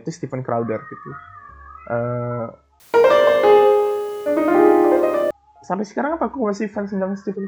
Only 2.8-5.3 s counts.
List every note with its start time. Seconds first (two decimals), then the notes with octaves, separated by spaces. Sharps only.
2.94 A#4
3.04 C5
3.10 D5
3.27 C5
3.43 G#4
4.26 D4
4.37 D#4
4.48 F4
4.55 G4
4.58 G#4
4.84 D5
4.92 C5
5.03 D#5
5.14 D5